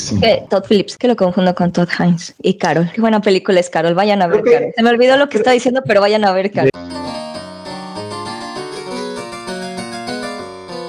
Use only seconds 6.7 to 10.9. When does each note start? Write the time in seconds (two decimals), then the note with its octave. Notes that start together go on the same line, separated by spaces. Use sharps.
6.74 F2
6.90 D#4
6.95 D4
7.05 D#3 A#3
7.14 D#4
7.34 F#2 D#4
7.65 D#3 F#3 D4
7.96 G#2 D#4
8.11 D4 F4
8.25 D#3 A#3 D4 F4
8.41 D4 F4
8.55 D3 D#4 F#4
8.72 G#4
8.76 F#4 A#4
8.86 F#3 B3 A#4
8.96 G#4 B4
9.16 A#2 A#4 D5
9.32 D5 F5
9.47 F#3 A#3 D#5 F#5
9.62 F5 G#5
9.77 A#2 F#5 A#5
9.92 F5 G#5
10.07 G#3 B3 D#5 F#5
10.22 D5 F5
10.39 F#2
10.68 F3 B3